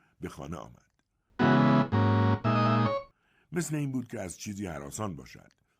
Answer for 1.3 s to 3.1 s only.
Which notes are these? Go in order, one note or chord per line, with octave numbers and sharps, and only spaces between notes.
C#3 E3 G#3 B3 F#4
G#2 F#3 A#3 C#4
A#2 G#3 D#4 E5
D#5
E5
C#5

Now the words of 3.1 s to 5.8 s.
مثل این بود که از چیزی حراسان باشد